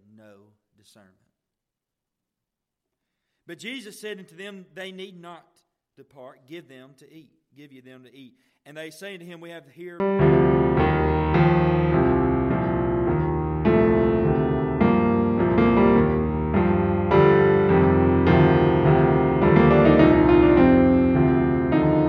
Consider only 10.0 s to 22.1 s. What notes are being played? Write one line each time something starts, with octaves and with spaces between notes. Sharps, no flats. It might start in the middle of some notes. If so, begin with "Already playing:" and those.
Already playing: G3
D2 C3 F3
D#2 D#3
D#2 D#3 F3
C2 C3 F3
C2 A#2 F3
D#2 D#3
C2 A#2 F3 A3
D2 C3 D#3
G2 F3 A#3
C2 A#2 F3
A#3
G3
D#2 D#3
G2 F3
G2 D3 F3 G3
F2 C3 D#3
D2 C3 D#3 F3
D2 C3 D#3
D#2 D3 F3 G3
A#3
D4
D#4
C2 A#2 F3 D#4
D#4
F4
D4
F2 C3 F3 C4
D2 C3 F3
D#2 D3 F3 D#4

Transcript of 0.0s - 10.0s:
no discernment. But Jesus said unto them, They need not depart, give them to eat, give you them to eat. And they say to him, We have here